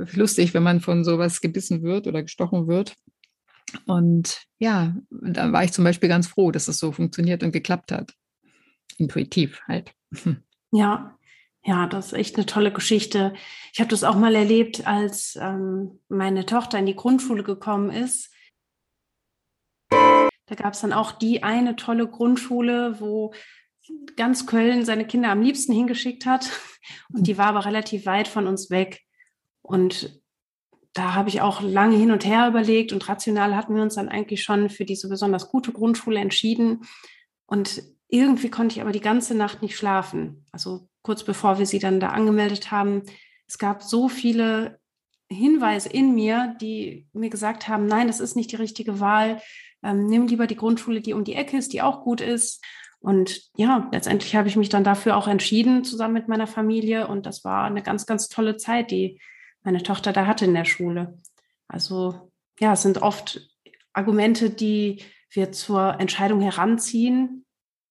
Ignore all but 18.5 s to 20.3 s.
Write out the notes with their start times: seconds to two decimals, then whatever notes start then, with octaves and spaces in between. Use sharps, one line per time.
19.92 A3 D4 E4 C5 B5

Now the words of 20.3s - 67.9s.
Da gab es dann auch die eine tolle Grundschule, wo ganz Köln seine Kinder am liebsten hingeschickt hat. Und die war aber relativ weit von uns weg. Und da habe ich auch lange hin und her überlegt und rational hatten wir uns dann eigentlich schon für diese besonders gute Grundschule entschieden. Und irgendwie konnte ich aber die ganze Nacht nicht schlafen. Also kurz bevor wir sie dann da angemeldet haben, es gab so viele Hinweise in mir, die mir gesagt haben, nein, das ist nicht die richtige Wahl. Ähm, nimm lieber die Grundschule, die um die Ecke ist, die auch gut ist. Und ja, letztendlich habe ich mich dann dafür auch entschieden, zusammen mit meiner Familie. Und das war eine ganz, ganz tolle Zeit, die meine Tochter da hatte in der Schule. Also ja, es sind oft Argumente, die wir zur Entscheidung heranziehen,